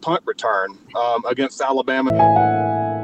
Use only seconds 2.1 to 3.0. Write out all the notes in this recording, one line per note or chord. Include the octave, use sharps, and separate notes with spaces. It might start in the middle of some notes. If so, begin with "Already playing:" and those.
Already playing: A2 E3 E5
G#5
F#5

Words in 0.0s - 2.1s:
punt return um, against Alabama